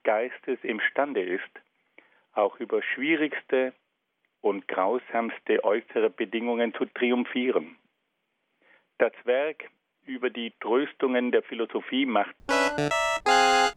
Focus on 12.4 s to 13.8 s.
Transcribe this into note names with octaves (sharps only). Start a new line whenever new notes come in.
C#4 D4 B4 E5 F#6
D3 E5
D5 E5 A#5
C4 G#4 F5 G#5 F#6